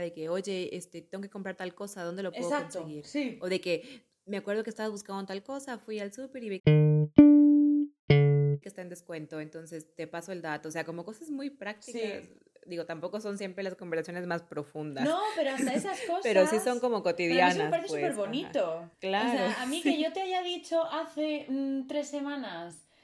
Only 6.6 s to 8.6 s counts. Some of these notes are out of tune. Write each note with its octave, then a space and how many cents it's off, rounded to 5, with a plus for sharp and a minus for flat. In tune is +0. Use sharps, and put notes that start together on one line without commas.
D#3 -45
D4 -5
D3 -40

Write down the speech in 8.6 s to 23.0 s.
que está en descuento, entonces te paso el dato. O sea, como cosas muy prácticas. Sí. Digo, tampoco son siempre las conversaciones más profundas. No, pero hasta esas cosas. pero sí son como cotidianas. Pero a mí me parece súper pues, bonito. Claro. O sea, a mí que yo te haya dicho hace mm, tres semanas.